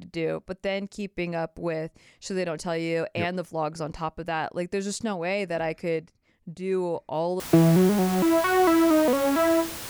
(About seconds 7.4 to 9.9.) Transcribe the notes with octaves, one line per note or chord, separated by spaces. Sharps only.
E3
F#3
G#3
F#3
E4
F#4
E4
D#4
B3
C#4
E4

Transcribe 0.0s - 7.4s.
to do, but then keeping up with So They Don't Tell You and the vlogs on top of that, like there's just no way that I could do all